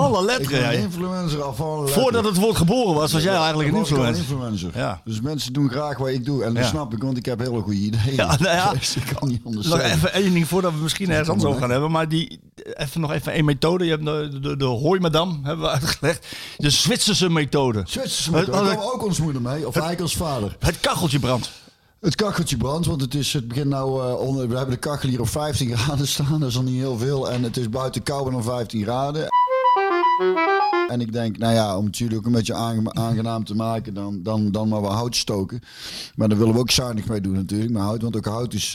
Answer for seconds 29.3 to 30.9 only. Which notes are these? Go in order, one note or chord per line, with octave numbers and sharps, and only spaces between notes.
B5
C5
B5
G4
F4
B5
F#3
E4
G4
G#5
F4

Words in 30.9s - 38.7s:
En ik denk, nou ja, om het jullie ook een beetje aange- aangenaam te maken, dan, dan, dan maar wat hout stoken. Maar daar willen we ook zuinig mee doen natuurlijk, met hout, want ook hout is